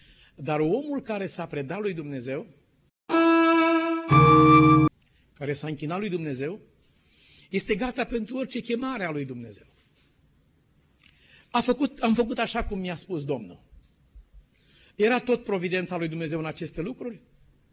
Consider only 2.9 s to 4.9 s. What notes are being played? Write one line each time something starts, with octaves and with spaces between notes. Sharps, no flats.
E4
D#2 C#3 D6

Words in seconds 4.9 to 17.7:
care s-a închinat lui Dumnezeu, este gata pentru orice chemare a lui Dumnezeu. A făcut, am făcut așa cum mi-a spus Domnul. Era tot providența lui Dumnezeu în aceste lucruri?